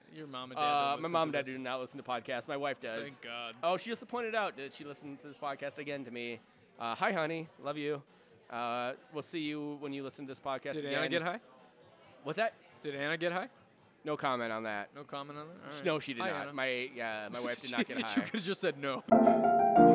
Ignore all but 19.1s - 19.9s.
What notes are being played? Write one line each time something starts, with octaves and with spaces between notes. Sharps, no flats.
A#2 A3 C4 E5
E5
F5
G5
D3 F3 A#3 F5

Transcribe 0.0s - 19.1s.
Your mom and dad. Uh, my mom and dad do not listen to podcasts. My wife does. Thank God. Oh, she just pointed out that she listened to this podcast again to me. Uh, hi, honey. Love you. Uh, we'll see you when you listen to this podcast Did again. Anna get high? What's that? Did Anna get high? No comment on that. No comment on that. Right. No, she did Hi, not. Anna. My yeah, my wife did not get high. you could have just said no.